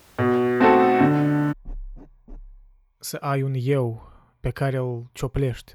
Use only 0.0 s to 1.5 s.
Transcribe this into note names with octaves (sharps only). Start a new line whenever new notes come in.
B2
A3 C4 F#4 A4
D3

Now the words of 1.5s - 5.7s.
să ai un eu pe care îl cioplești,